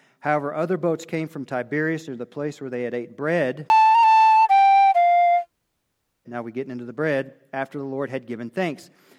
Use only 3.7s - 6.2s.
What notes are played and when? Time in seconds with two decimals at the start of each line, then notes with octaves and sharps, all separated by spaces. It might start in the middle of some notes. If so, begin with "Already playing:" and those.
Already playing: A5
3.95 A#5
4.03 A5
4.50 G5
4.95 F5